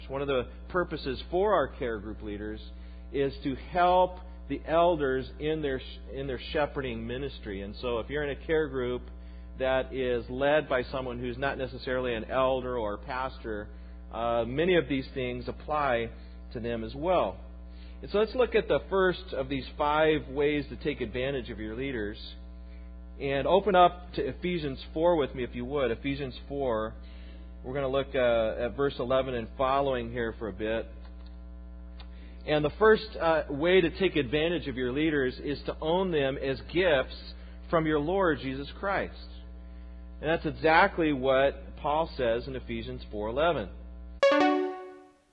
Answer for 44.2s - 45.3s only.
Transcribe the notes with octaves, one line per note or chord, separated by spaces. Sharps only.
C#5
D4
F#4